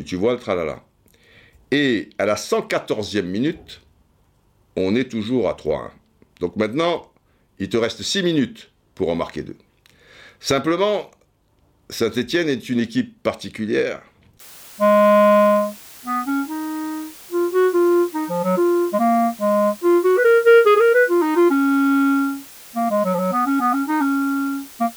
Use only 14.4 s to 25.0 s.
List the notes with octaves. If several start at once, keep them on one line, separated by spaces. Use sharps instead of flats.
G#3
B3
C#4
D#4
F4
F#4
F4
D#4
F3
F#3
F4
G#3
A#3
G#3
F4
F#4
B4
A#4
A#4
G#4
G#4
A#4
B4
F4
D#4
F4
C#4
A#3
G#3
F#3
F3
F#3
B3
C#4
B3
C#4
D#4
C#4
A#3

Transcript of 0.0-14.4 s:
tu vois le tralala. Et à la 114e minute, on est toujours à 3-1. Donc maintenant, il te reste 6 minutes pour en marquer deux. Simplement, Saint-Étienne est une équipe particulière.